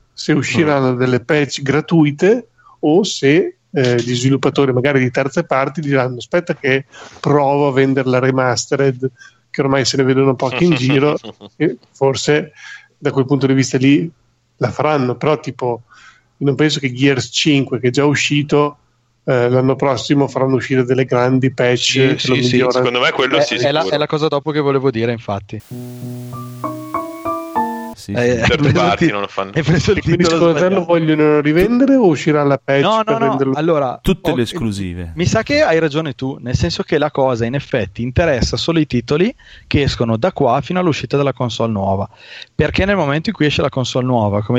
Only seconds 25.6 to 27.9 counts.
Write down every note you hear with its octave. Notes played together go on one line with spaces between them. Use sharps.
B2
B2
B2 D6
D#4 C#6
E4 C#6
E4 D6
A#3 A5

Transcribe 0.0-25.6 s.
se usciranno delle patch gratuite o se eh, gli sviluppatori magari di terze parti diranno aspetta che provo a vendere la remastered che ormai se ne vedono pochi in giro e forse da quel punto di vista lì la faranno però tipo non penso che Gears 5 che è già uscito eh, l'anno prossimo faranno uscire delle grandi patch Sì, che sì, lo sì, secondo me quello È, sì, è la, è la cosa dopo che volevo dire, infatti.